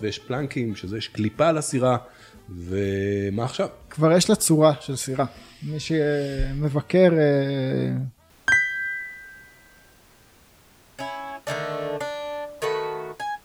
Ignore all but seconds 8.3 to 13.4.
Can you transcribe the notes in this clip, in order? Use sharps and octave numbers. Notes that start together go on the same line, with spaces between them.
G6 B6
C#4 E4
D3 D#3 A3 D4
D4
D#3 A3 F#4 B4
G#5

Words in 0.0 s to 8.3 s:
ויש פלנקים, שזה יש קליפה על הסירה, ומה עכשיו? כבר יש לה צורה של סירה. מי שמבקר אה,